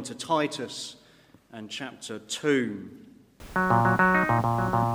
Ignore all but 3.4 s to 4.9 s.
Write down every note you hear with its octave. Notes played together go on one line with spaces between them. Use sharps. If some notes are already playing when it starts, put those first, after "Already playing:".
F#3
A#2
F#3
F#3
D#4
A#2
A#2
F#3
A#2